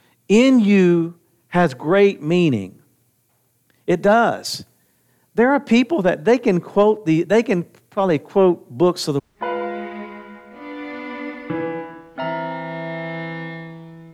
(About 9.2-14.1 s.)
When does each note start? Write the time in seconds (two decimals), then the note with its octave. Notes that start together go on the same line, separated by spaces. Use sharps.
9.41 G#3 F4 B4 F5
10.52 B3 D4
11.50 E3
12.18 E3 C4 E5 A#5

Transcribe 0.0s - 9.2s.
in you has great meaning. It does. There are people that they can quote the, they can probably quote books of the